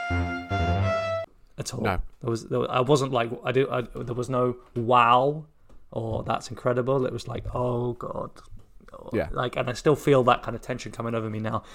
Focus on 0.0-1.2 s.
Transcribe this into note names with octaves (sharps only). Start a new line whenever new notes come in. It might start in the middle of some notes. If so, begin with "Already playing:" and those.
Already playing: F5
F2
G2 F5
E2
F2
G2
E5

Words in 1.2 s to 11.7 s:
at all. No. there was, there was I wasn't like I do I, there was no wow or that's incredible. It was like oh god. Yeah. Like and I still feel that kind of tension coming over me now.